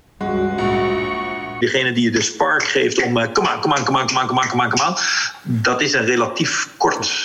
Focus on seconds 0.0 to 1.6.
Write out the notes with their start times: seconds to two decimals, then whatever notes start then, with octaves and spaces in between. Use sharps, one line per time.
0.21 C#2 G2 G#3 F#4
0.58 A#1 C#6